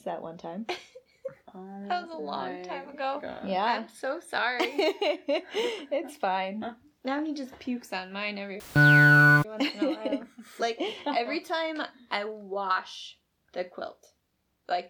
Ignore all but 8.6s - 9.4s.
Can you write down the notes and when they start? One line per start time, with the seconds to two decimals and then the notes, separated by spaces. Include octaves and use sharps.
8.76 D3 F#6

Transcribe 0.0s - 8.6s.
that one time. That was a long time ago. Yeah. I'm so sorry. it's fine. now he just pukes on mine every